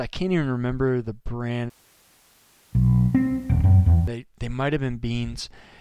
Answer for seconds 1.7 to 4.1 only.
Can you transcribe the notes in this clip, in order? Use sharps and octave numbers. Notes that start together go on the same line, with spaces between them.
B1
C4
D#1
F#2
E2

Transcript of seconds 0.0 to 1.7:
I can't even remember the brand.